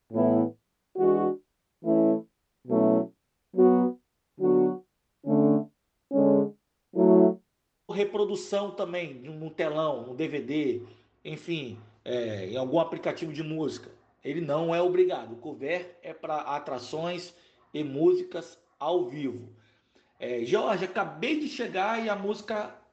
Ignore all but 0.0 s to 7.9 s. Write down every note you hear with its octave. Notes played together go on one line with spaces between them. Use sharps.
A2 E3 B3 E4
E3 G#3 D4 F#4
E3 A3 C#4 E4
B2 F#3 A3 C#4 E4
F#3 B3 F#4
D3 F#3 B3 F#4
D3 A3 C#4
D3 G#3 C#4
F#3 A3 E4